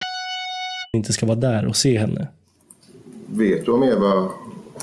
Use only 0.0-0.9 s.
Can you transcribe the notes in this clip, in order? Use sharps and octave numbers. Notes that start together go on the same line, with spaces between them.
F#5